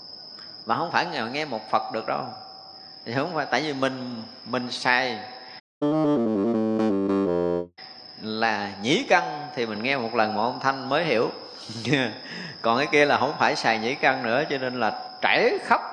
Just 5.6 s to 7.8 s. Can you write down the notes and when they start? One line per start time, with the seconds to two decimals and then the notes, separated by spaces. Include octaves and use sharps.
5.82 D3
5.92 D#3
6.05 D3
6.17 A#2
6.26 A2
6.35 G2
6.45 A#2
6.54 A2
6.79 A2
6.90 G2
7.08 G2
7.26 F2